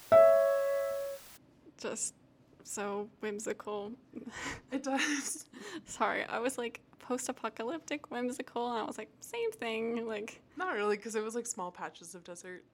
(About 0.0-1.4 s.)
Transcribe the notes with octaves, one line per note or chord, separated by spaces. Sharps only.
C#5 E5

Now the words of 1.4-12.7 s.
just so whimsical. It does. Sorry, I was like post-apocalyptic whimsical, and I was like same thing. Like, Not really because it was like small patches of desert.